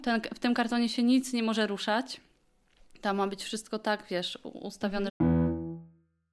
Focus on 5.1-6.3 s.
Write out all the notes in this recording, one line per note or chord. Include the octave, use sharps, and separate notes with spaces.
E2 B3
E3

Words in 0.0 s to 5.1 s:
Ten, w tym kartonie się nic nie może ruszać. Tam ma być wszystko tak, wiesz, ustawione, mhm.